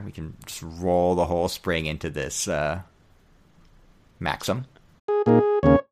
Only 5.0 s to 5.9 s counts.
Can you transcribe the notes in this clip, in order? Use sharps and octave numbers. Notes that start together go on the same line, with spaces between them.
G#4
A#2 A#3 D#4 G#4
D#2 C#3 A#3 C#4 C#5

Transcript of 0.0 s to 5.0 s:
We can just roll the whole spring into this uh, maxim